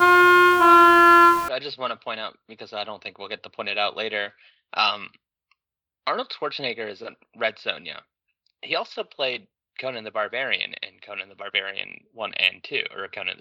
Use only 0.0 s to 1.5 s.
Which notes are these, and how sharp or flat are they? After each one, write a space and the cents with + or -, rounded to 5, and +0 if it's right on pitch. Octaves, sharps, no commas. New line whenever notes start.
F4 +35
F4 -30